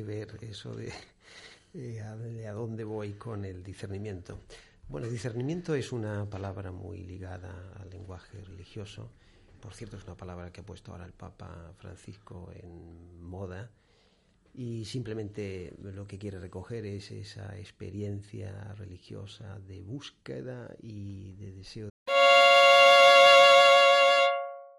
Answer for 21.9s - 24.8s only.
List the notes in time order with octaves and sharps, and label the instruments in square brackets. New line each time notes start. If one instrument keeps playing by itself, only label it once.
[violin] C#5 F5